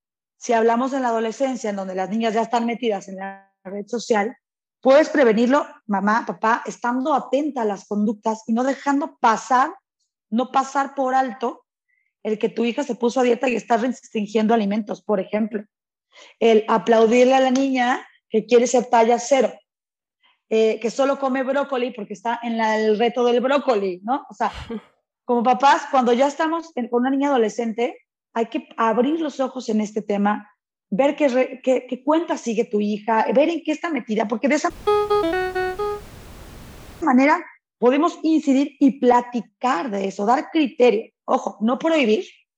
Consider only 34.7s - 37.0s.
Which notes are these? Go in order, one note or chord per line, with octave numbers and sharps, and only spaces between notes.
G#4
G#4
E4
F#4
F#4
G#4